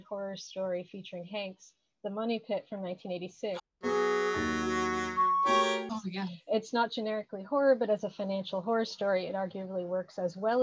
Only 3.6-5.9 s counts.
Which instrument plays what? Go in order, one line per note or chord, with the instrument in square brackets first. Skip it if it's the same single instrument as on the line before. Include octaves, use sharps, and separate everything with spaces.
[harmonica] F#3 [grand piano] B3 [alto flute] G#4
[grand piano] D#2 A6
[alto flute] F#4
C#6
[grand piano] A3 F#4 [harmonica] G4 A#4 C#5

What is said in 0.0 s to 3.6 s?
horror story featuring Hanks the Money Pit from 1986.